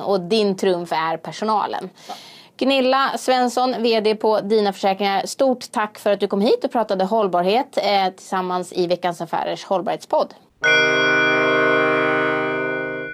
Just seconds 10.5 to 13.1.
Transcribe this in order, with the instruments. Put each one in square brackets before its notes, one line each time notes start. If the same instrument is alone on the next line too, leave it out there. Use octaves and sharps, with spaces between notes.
[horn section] C3 D#3 [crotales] F#6 C7 D7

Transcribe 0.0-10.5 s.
Och din trumf är personalen. Ja. Gunilla Svensson, VD på Dina Försäkringar. Stort tack för att du kom hit och pratade hållbarhet eh, tillsammans i Veckans Affärers hållbarhetspodd.